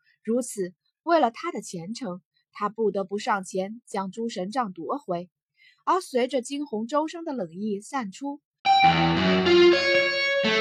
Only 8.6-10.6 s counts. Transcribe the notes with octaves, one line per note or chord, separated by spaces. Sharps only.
G5
E2
F#2
F4
C#5
C#5
A3